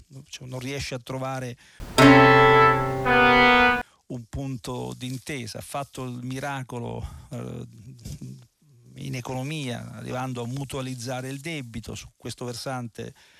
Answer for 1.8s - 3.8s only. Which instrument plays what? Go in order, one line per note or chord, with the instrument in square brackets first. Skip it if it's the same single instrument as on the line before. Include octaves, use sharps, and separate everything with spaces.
[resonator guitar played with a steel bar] C3 C#4 [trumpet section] E4 A4
[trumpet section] A#3 B3